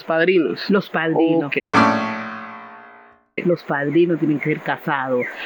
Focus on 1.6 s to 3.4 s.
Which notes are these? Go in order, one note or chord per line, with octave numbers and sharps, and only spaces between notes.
A#1 A2 C#4 D5